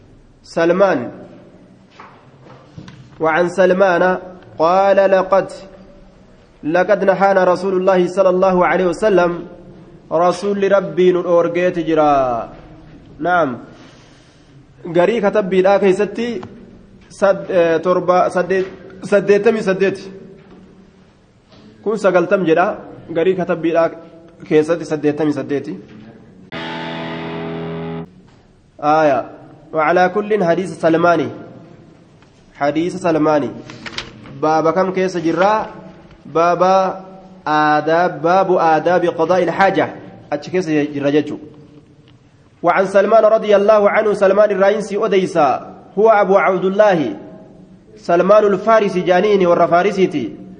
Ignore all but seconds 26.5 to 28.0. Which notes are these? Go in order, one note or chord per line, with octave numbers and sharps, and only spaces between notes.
E2 D4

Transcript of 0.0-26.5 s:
سلمان. وعن سلمان قال لقد لقد نهانا رسول الله صلى الله عليه وسلم رسول ربي نورجيت جرا. نعم. غري كتبي لا كيستي سد تربا سديت سديتمي سديت. كن سقلتم جرا غري كتبي لا كيستي سديتمي سديتي.